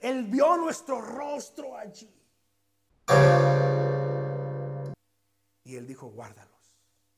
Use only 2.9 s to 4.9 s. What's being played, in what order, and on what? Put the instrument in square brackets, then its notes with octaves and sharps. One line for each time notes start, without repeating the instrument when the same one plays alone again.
[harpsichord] C#2 G2 C#3 F3 C#5 D6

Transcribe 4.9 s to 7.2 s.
Y Él dijo, guárdalos,